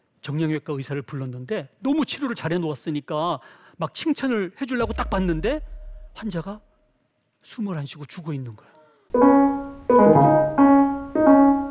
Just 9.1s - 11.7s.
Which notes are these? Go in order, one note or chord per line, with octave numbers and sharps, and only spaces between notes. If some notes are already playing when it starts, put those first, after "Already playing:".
B3
C#4
B3
G#3
D#3
C#3
D#4
C#4
D#4
C#4